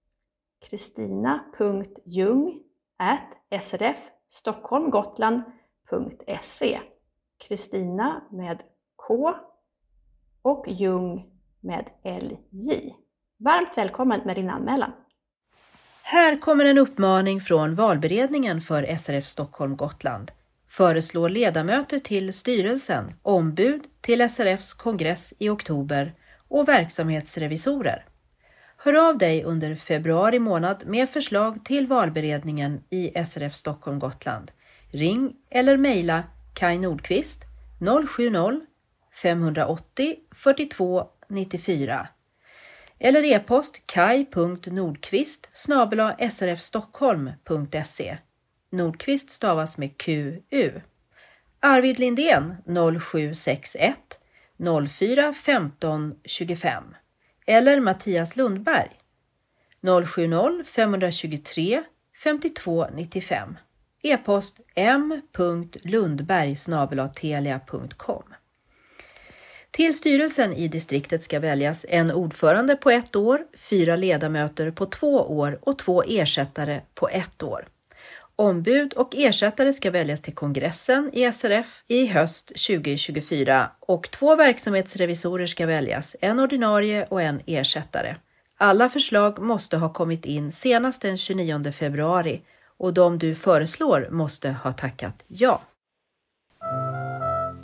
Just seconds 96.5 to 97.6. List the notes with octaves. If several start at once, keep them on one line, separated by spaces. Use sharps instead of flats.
A2 C3 E5
F5
F2 E5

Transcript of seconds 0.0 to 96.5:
Kristina.Ljung srf stockholmgotland.se Kristina med K och Ljung med LJ. Varmt välkommen med din anmälan! Här kommer en uppmaning från valberedningen för SRF Stockholm Gotland. Föreslå ledamöter till styrelsen, ombud till SRFs kongress i oktober och verksamhetsrevisorer. Hör av dig under februari månad med förslag till valberedningen i SRF Stockholm Gotland. Ring eller mejla Kaj Nordqvist 070-580 42 94 eller e-post kaj.nordqvist srfstockholm.se Nordqvist stavas med QU. Arvid Lindén 0761 04 15 25 eller Mattias Lundberg 070 523 52 95 e-post m.lundberg till styrelsen i distriktet ska väljas en ordförande på ett år, fyra ledamöter på två år och två ersättare på ett år. Ombud och ersättare ska väljas till kongressen i SRF i höst 2024 och två verksamhetsrevisorer ska väljas, en ordinarie och en ersättare. Alla förslag måste ha kommit in senast den 29 februari och de du föreslår måste ha tackat ja.